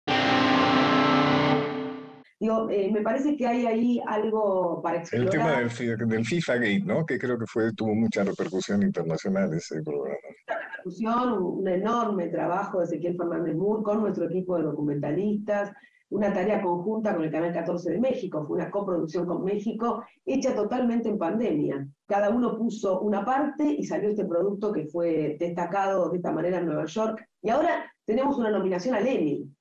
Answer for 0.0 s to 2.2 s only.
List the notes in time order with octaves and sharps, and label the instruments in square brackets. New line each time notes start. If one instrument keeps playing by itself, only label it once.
[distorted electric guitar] D3 C4